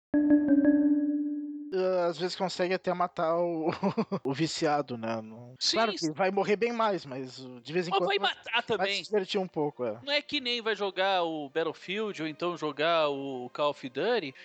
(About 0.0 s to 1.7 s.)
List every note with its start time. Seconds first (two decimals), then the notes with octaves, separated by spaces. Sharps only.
0.14 D4
0.30 D4
0.48 C#4
0.65 D4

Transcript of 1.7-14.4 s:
às vezes consegue até matar o, o viciado, né? No- Sim, Claro que vai morrer bem mais, mas de vez em mas quando vai vai, matar vai também. se divertir um pouco. É. Não é que nem vai jogar o Battlefield ou então jogar o Call of Duty